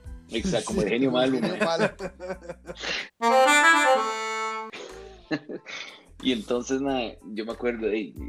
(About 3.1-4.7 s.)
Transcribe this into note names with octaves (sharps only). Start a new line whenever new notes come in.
A#3
C4
D4
E4
D4
C4
A3